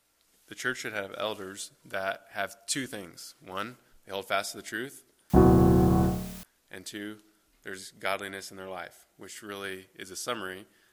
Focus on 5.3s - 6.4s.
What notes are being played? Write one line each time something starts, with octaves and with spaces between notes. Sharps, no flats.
D1 B2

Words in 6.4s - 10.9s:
and two, there's godliness in their life, which really is a summary